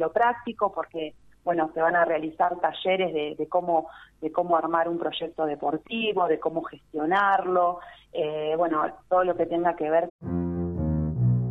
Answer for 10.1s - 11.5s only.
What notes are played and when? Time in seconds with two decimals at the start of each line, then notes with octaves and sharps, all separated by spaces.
10.23 F2
10.74 D#2
11.16 B1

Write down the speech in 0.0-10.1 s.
lo práctico, porque bueno, se van a realizar talleres de, cómo de cómo armar un proyecto deportivo, de cómo gestionarlo, eh, bueno, todo lo que tenga que ver